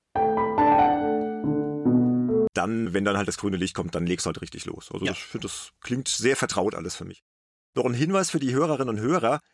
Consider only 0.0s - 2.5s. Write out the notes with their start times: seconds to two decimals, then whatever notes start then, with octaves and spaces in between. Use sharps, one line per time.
0.15 A3 G5
0.37 B5
0.58 D4 A5
0.72 G5
0.79 F#5
1.00 A3
1.44 D3
1.85 B2
2.28 A3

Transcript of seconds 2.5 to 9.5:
dann, wenn dann halt das grüne Licht kommt, dann legst du halt richtig los. Also ja. ich finde, das klingt sehr vertraut alles für mich. Noch ein Hinweis für die Hörerinnen und Hörer.